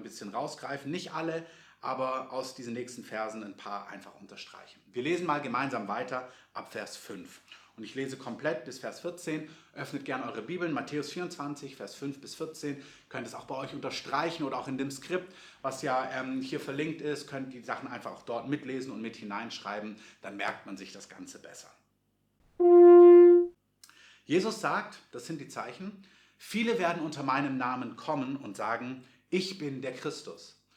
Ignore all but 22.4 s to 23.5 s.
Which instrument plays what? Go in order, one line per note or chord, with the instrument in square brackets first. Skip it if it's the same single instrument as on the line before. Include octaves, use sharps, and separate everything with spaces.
[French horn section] F4